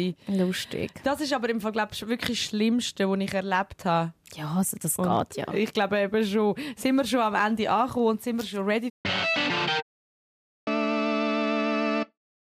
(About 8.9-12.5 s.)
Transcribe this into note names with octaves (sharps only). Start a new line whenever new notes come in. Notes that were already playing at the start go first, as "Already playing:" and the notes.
G2 F#3
E5
B3 D4
D3 F3
A#4 G5
A3 D4 E5